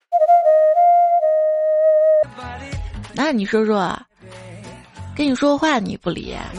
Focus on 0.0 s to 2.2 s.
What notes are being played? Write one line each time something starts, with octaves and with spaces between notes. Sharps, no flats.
F5
D#5
F5
D#5
F5
D#5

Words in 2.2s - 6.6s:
那你说说，跟你说话你不理，